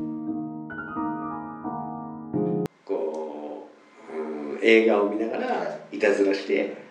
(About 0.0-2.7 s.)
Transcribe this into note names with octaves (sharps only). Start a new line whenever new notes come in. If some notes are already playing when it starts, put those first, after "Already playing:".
Already playing: D#3 A#3 D#4
D#3 A#3 D#4
F#6
F6
D#6
D#3 A#3 D#4 A#5 D6
D6
G#5 B5
D#3 A#3 D#4 F#5 A#5
D3 F3 G#3 D#4